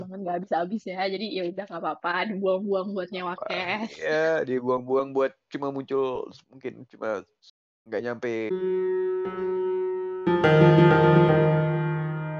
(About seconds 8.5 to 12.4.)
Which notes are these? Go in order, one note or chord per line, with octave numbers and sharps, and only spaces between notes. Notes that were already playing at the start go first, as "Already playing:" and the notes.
Already playing: F#3
F#3
F3
D#3
F3
F3
D#3
F3
F3
D#3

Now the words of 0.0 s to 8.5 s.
banget nggak habis habis ya. Jadi ya udah nggak apa-apa dibuang-buang buat nyewa cash. Ya dibuang-buang buat cuma muncul mungkin cuma nggak nyampe